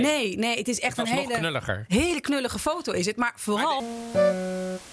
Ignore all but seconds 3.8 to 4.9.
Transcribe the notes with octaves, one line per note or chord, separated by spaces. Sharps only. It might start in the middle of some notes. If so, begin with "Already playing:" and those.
Already playing: A#3
F#3 D5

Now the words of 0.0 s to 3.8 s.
Nee. nee, het is echt een hele, knulliger. hele knullige foto is het. Maar vooral.